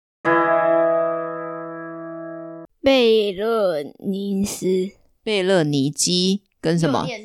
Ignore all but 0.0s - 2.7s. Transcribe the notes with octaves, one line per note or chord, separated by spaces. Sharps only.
E3 E4 D#5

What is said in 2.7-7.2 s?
贝勒尼斯、贝勒尼基跟什么？